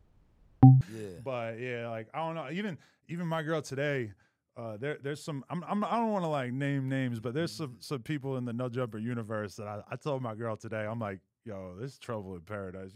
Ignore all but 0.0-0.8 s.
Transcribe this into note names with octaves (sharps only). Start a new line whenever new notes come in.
C3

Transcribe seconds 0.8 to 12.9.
Yeah. But yeah, like I don't know. Even even my girl today. Uh, there, there's some. I'm, I'm, I don't want to like name names, but there's some, some people in the No Jumper universe that I, I told my girl today. I'm like, yo, this is trouble in paradise.